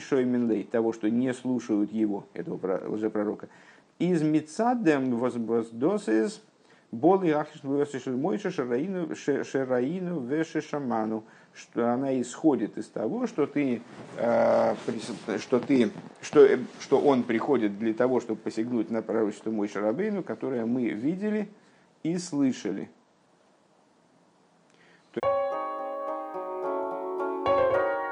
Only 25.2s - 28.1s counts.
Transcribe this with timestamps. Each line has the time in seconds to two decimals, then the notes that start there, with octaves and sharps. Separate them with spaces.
25.23 C4 C#5
25.51 D#4 G#4 C5
25.79 C4
26.07 D#4 G#4 C5
26.34 F#3
26.62 A3 C#4 E4
26.91 F#3
27.18 A3 C#4 E4
27.46 C4 C#5
27.58 C5
27.70 D#4 F#4 A#4 C#5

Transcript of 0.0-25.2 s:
шойменлей, того, что не слушают его, этого лжепророка, из мицадем воздосис боли ахиш мойша шараину веше шаману, что она исходит из того, что ты, э, что ты, что, что он приходит для того, чтобы посягнуть на пророчество Мой Шарабейну, которое мы видели и слышали. То